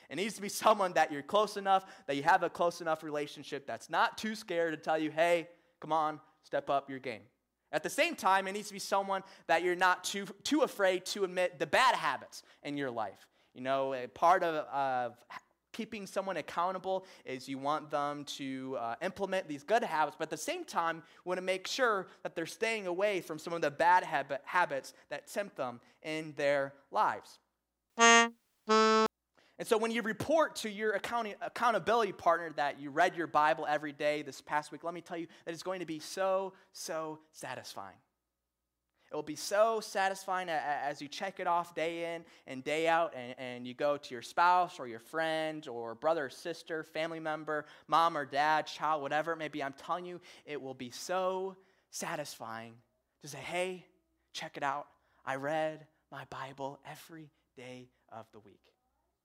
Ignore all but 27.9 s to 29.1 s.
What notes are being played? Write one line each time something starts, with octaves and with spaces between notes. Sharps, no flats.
A#3
A3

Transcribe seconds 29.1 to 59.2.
And so when you report to your accountability partner that you read your Bible every day this past week, let me tell you that it's going to be so, so satisfying. It will be so satisfying as you check it off day in and day out, and, and you go to your spouse or your friend or brother or sister, family member, mom or dad, child, whatever it may be. I'm telling you, it will be so satisfying to say, hey, check it out. I read my Bible every day of the week.